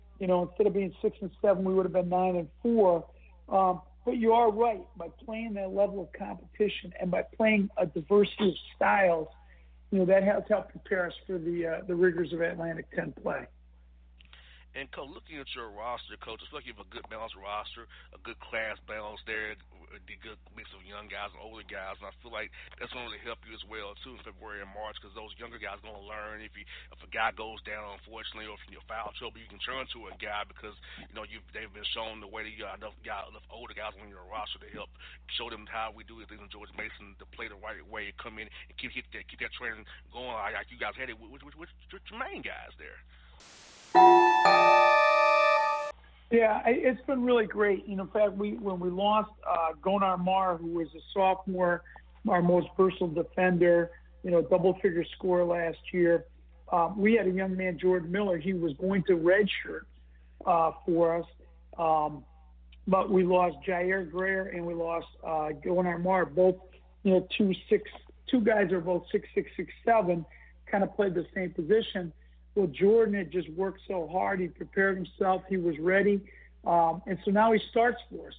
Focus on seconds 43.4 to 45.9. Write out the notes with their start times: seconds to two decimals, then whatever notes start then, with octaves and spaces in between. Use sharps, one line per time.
43.95 F4 F#5 A5
44.45 D5 D#5 G5